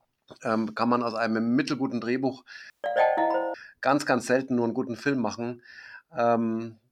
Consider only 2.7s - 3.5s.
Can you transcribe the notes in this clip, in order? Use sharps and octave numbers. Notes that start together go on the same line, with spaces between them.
D5 F5
C5 D5 D#5 F#5 G5 A5
E4 D#5 F5
C5 B5